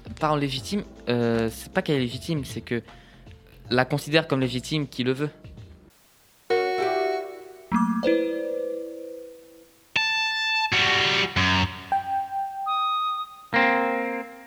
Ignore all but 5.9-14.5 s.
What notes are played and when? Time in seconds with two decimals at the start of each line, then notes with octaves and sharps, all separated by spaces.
6.50 C#4 F#4 A#4
6.78 E4 G4 D5
7.72 F#3 A3 A#3 D6
8.03 E4 B4 C5 D5
9.96 A5
10.73 G3 F#4
11.37 F#2
11.92 G5
12.66 D#6
13.54 A#3 C4